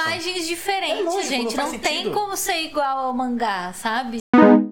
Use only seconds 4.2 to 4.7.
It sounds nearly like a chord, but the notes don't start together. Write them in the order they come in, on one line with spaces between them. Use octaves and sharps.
B3 D#4 G#3